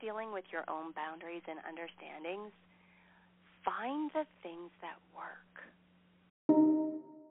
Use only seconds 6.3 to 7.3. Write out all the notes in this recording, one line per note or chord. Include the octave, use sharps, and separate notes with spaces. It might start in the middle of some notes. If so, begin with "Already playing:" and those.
D#4 G4 D#5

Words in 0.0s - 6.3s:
dealing with your own boundaries and understandings, find the things that work.